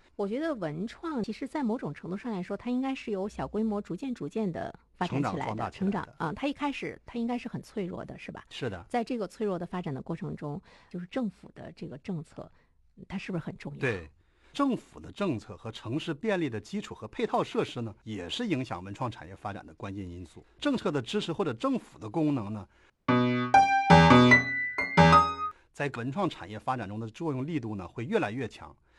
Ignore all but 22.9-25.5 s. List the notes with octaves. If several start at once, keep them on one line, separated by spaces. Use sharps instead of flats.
B2
G5
E2
B2
B6
C7
E2
D#6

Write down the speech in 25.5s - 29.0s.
在文创产业发展中的作用力度呢，会越来越强。